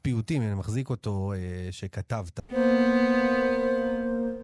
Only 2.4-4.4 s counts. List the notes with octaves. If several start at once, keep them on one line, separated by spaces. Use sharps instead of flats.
A#3 B3 C5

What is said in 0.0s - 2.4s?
פיוטים, אני מחזיק אותו, אה, שכתבת.